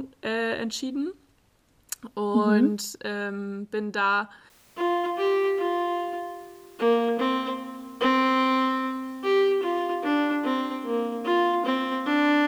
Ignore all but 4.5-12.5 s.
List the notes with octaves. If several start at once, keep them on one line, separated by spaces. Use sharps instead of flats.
F4
G4
F4
A#3
C4
C4
G4
F4
D4
C4
A#3
F4
C4
D4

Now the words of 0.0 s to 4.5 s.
äh, entschieden und mhm. ähm, bin da